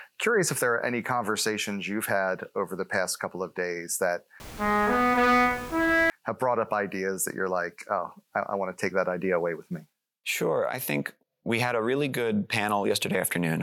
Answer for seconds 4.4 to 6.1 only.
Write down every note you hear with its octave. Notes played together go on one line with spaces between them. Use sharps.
G#3
B3
B3
E4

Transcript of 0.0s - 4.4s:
Curious if there are any conversations you've had over the past couple of days that